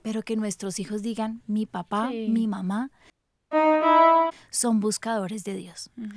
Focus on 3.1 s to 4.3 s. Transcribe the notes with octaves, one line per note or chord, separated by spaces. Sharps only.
D#4
E4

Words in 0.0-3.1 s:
Pero que nuestros hijos digan, mi papá, Sí. mi mamá